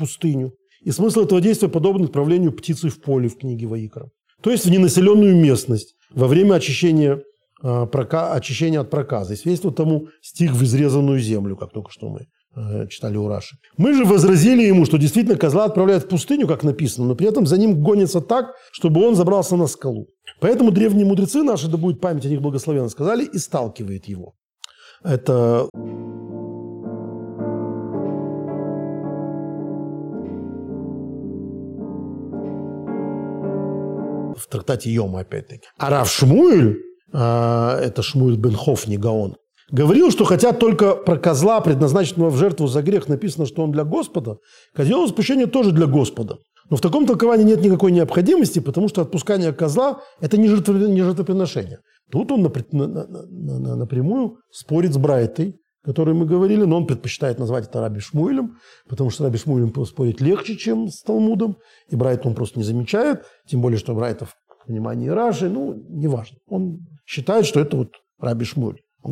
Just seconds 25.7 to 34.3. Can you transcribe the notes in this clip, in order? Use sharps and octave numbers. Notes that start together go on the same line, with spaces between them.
A2 F3 A#3 D4 F4
A2 F3 A#3 D4 F4
A2 F3 A#3 D4 F4
A2 F3 A#3 D4 F4
D3 G3 C#4 E4
D3 G3 C#4 E4
D3 G3 C#4 E4
D3 G3 C#4 E4
F2 D3 G3 A#3
F2 D3 G3 A#3
F2 D3 G3 A#3
F2 D3 G3 A#3
D3 G3 A#3 C#4
D3 G3 A#3 C#4
D3 G3 A#3 C#4
D3 G3 A#3 C#4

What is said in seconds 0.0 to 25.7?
пустыню». И смысл этого действия подобен отправлению птицы в поле в книге Ваикра. То есть в ненаселенную местность во время очищения, э, прока, очищения от проказа. И свидетельство тому стих в изрезанную землю, как только что мы читали у Раши. Мы же возразили ему, что действительно козла отправляют в пустыню, как написано, но при этом за ним гонится так, чтобы он забрался на скалу. Поэтому древние мудрецы наши, да будет память о них благословенно, сказали, и сталкивает его. Это